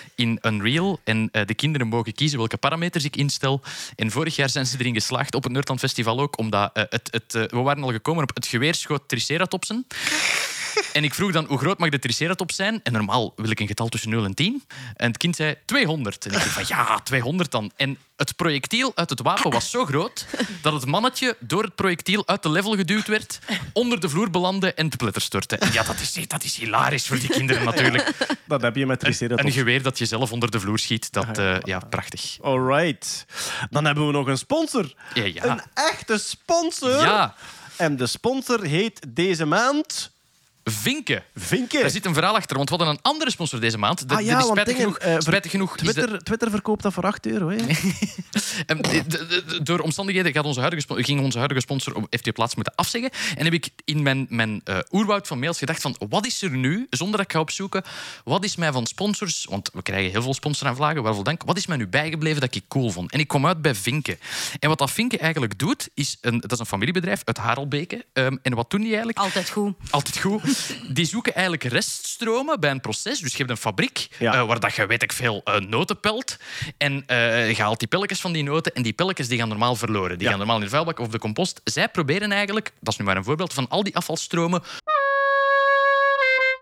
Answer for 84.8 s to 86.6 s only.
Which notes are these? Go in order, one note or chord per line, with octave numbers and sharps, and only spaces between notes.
D#5
C#5
C#5
C5
C5